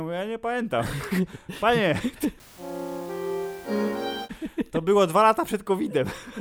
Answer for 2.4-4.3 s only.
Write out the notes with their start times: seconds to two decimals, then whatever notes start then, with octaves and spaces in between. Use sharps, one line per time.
2.59 F3 C#4
3.09 G4
3.66 A#2 G#3 C#4 A#4
3.95 G5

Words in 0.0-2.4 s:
Mówię, ja nie pamiętam. Panie,